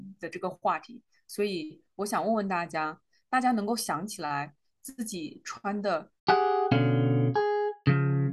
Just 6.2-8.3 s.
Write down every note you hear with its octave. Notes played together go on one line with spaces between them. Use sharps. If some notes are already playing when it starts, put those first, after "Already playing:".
G4 G#4 F#5
B2 D3 C#4 F5
G#4
C#3 F3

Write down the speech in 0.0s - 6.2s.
的这个话题。所以我想问问大家，大家能够想起来自己穿的？